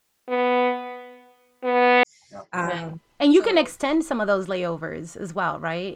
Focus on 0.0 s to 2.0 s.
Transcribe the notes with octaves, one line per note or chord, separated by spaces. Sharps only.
B3
B3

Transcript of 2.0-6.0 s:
Um, And you can extend some of those layovers as well, right?